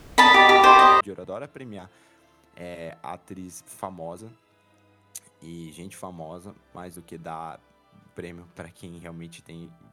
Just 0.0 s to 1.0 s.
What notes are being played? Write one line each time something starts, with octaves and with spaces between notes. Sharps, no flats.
D#5 A5 B5
G4
G4
C5
D#5